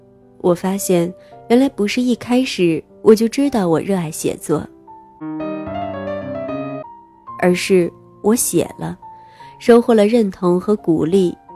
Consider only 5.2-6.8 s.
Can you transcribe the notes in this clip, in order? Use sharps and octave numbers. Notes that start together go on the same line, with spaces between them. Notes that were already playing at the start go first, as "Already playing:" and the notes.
Already playing: D#3
G3 D#5
G2 E5
F5
E5
G3 C#5
D5
C3 D5
E5
C#3 D#5